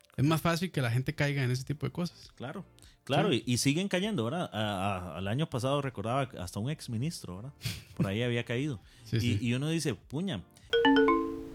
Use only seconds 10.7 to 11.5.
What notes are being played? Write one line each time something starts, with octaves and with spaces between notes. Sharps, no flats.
A#4
C#4
A4
E4